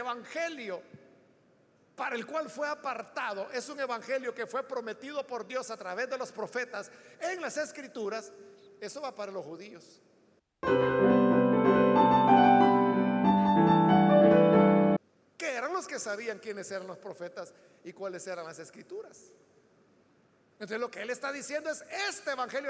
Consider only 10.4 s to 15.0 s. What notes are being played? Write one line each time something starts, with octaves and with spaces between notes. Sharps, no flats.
C5
C3 B4
C5
B4
G3 B3
C5
C3 B4
A4
G3 B3 C5
B4
C3 A5
A5
G3 B3 G5
F#5
G5
C3 B5
G3 B3
G2 A5
A5
E3 A3
A5
G2 F#5
D5
E3 A3
B4
G2 A4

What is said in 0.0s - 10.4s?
Evangelio para el cual fue apartado es un Evangelio que fue prometido por Dios a través de los profetas en las Escrituras, eso va para los judíos,